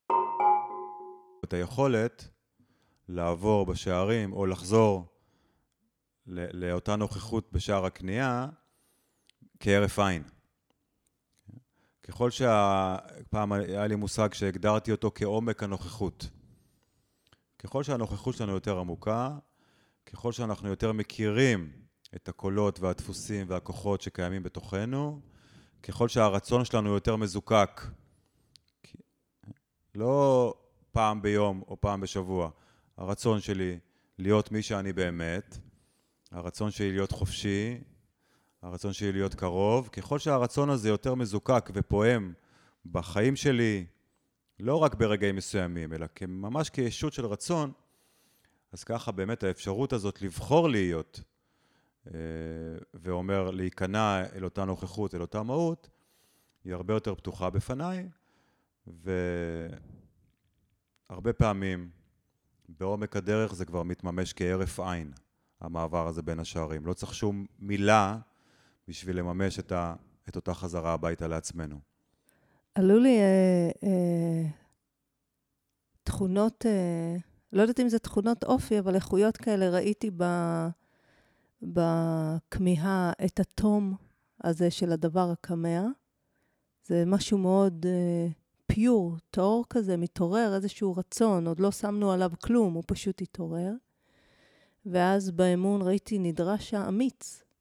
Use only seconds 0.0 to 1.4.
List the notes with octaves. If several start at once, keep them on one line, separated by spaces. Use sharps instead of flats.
F#4 A#5
F#4 G#5
F#4
F#4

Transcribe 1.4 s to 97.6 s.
את היכולת לעבור בשערים או לחזור לאותה נוכחות בשער הקנייה כהרף עין. ככל שהפעם היה לי מושג שהגדרתי אותו כעומק הנוכחות. ככל שהנוכחות שלנו יותר עמוקה, ככל שאנחנו יותר מכירים את הקולות והדפוסים והכוחות שקיימים בתוכנו, ככל שהרצון שלנו יותר מזוקק, לא פעם ביום או פעם בשבוע, הרצון שלי להיות מי שאני באמת, הרצון שלי להיות חופשי, הרצון שלי להיות קרוב, ככל שהרצון הזה יותר מזוקק ופועם בחיים שלי, לא רק ברגעים מסוימים, אלא ממש כישות של רצון, אז ככה באמת האפשרות הזאת לבחור להיות, אה, ואומר להיכנע אל אותה נוכחות, אל אותה מהות, היא הרבה יותר פתוחה בפניי, והרבה פעמים בעומק הדרך זה כבר מתממש כהרף עין, המעבר הזה בין השערים. לא צריך שום מילה בשביל לממש את, ה, את אותה חזרה הביתה לעצמנו. עלו לי אה, אה, תכונות, אה, לא יודעת אם זה תכונות אופי, אבל איכויות כאלה ראיתי בכמיהה את התום הזה של הדבר הקמע. זה משהו מאוד אה, פיור, טהור כזה, מתעורר איזשהו רצון, עוד לא שמנו עליו כלום, הוא פשוט התעורר. ואז באמון ראיתי נדרש האמיץ,